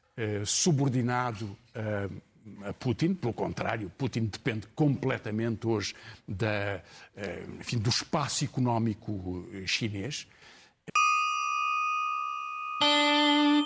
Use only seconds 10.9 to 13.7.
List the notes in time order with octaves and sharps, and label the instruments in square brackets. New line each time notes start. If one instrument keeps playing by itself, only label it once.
[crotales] D6 D#6 D#7
[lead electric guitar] D4 [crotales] G7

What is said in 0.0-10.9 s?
eh, subordinado a, a, Putin, pelo contrário, Putin depende completamente hoje da, eh, enfim, do espaço económico eh, chinês.